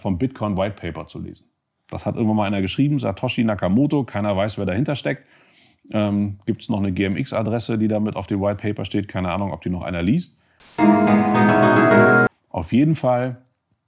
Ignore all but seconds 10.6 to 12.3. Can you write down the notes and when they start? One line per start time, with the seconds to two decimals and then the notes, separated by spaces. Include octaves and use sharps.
10.78 G#2 E3 G#3 A#3
11.07 G#3 B3
11.34 B2 G#3 B3 D#4
11.48 C#4 E4
11.62 D#4 F#4
11.76 E4 G#4
11.90 B2 G#3 F#4 A#4